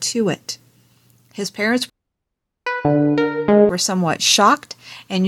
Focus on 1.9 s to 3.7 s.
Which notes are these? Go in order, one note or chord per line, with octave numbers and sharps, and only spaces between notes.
B4
D3
A#4
G#3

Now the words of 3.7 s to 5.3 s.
were somewhat shocked, and